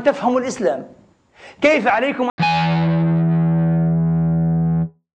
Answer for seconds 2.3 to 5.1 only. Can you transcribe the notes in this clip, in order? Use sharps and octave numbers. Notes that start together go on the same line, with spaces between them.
E2 G#5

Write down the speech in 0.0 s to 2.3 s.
تفهموا الإسلام؟ كيف عليكم